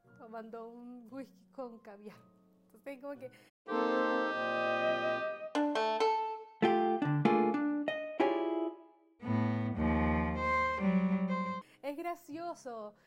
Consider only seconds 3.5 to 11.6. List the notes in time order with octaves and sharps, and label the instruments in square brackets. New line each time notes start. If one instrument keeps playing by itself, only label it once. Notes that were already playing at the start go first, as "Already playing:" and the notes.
[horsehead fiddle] A#3 C4 [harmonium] D#4 A4 C5 [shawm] G4
[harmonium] A#2 C4 [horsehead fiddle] D#5
[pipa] D4
A3
A4
[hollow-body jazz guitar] A3 F4 G4
D3 D4
A3 A#3 D4 F4 G#4
D4
D#5
E4 F4 G4 G#4 C#5 D5
[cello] A2 B3
D#2 F3
C5
F#3 G3
C5